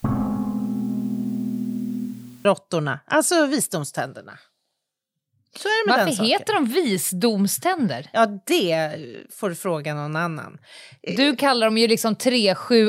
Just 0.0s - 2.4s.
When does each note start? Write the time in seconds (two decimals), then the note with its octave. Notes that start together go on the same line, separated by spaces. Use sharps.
0.04 B2 G#3 A3 C4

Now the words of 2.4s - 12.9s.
råttorna, alltså visdomständerna. Så är det med den Varför saken. heter de visdomständer? Ja, det får du fråga någon annan. Du kallar dem ju liksom 3, 7